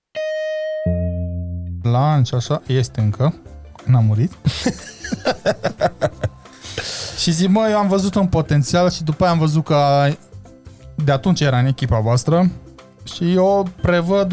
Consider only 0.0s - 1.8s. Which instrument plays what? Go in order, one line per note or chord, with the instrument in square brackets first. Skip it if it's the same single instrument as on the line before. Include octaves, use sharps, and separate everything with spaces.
[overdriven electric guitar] D#5
[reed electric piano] F2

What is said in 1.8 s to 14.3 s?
la ani și așa, este încă, n-a murit. Și zic, mă, eu am văzut un potențial și după aia am văzut că de atunci era în echipa voastră și eu prevăd